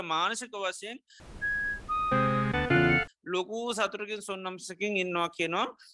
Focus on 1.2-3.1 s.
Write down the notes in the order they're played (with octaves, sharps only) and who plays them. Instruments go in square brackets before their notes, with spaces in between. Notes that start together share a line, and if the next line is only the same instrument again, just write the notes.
[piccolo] G#6
D#6
[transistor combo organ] C3 G#3 [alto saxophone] C4
[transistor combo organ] D2 F#5 A5 [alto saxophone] B3
[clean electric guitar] E2 C#3 [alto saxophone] F4 [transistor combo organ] A4 F5 F#5 [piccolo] F#6
[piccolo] C#7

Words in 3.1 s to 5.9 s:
ලොකූ සතුරකින් සොන්නම්සකින් ඉන්නවා කියනවා.